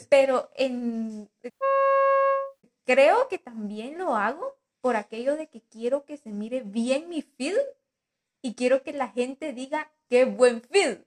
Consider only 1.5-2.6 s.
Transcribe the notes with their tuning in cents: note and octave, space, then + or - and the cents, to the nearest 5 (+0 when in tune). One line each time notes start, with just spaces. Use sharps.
C#5 -25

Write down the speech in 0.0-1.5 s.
Pero en,